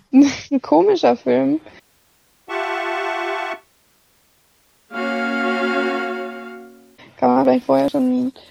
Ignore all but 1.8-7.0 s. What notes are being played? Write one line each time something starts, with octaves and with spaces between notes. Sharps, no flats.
F4 G4 E5 F#5 A5 C#6
A#3 C#4 F#4 F5